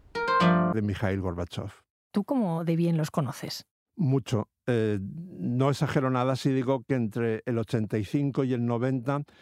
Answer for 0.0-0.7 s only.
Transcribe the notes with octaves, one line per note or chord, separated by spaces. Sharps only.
A#4
C5
G2 F3 A3 D5